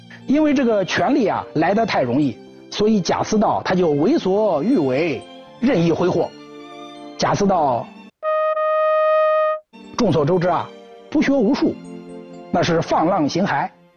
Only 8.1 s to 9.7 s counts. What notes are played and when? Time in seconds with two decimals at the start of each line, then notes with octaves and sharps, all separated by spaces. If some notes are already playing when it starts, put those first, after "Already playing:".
8.23 D#5
8.55 D#5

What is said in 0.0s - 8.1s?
因为这个权力啊来得太容易，所以贾似道他就为所欲为，任意挥霍。贾似道